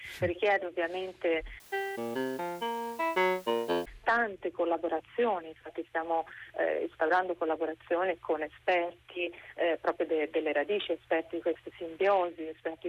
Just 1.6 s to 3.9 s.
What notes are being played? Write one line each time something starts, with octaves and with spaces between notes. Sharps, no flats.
G4
A#2
C3
F3
A#3
E4
F#3
A#2
F2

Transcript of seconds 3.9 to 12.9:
tante collaborazioni, infatti stiamo eh, instaurando collaborazioni con esperti eh, proprio de- delle radici, esperti di queste simbiosi, esperti